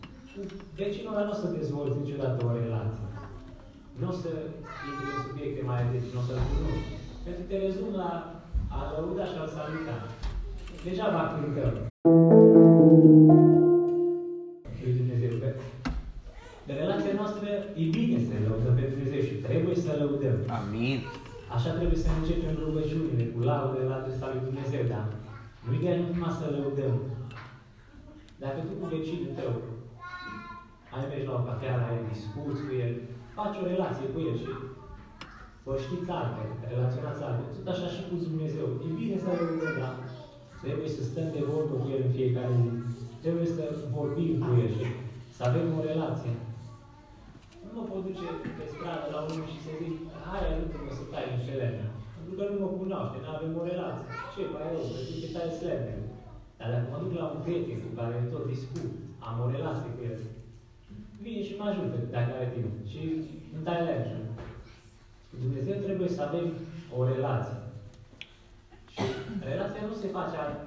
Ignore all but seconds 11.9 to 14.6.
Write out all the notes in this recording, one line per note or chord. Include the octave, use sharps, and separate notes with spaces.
E3
A3
E3
D#3
D#3
F4
F4